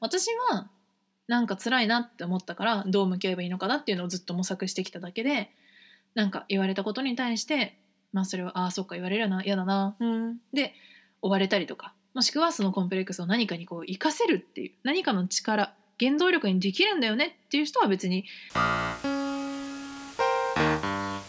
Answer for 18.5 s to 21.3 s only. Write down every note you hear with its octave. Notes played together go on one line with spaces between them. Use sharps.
A#1 D6 D#6 F6
C#4
A#4 C5 G5
D#2 D#3
G2